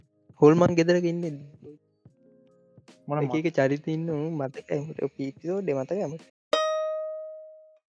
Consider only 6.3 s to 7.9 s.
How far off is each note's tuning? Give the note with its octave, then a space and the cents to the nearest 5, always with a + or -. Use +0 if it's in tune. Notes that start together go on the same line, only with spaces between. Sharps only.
D#5 +10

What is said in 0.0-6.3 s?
හොල්මන් ගෙදරක ඉන්න? මට එක චරිතන්න මතක පිතෝ ඩ මතකම